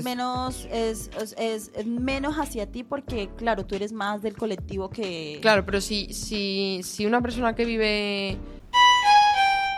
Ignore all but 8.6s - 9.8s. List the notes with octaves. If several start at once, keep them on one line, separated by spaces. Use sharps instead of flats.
B5
G#5
G5